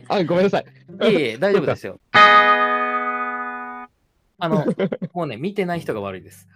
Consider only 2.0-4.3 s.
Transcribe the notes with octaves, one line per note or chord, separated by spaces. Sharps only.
B3 G#4 D#5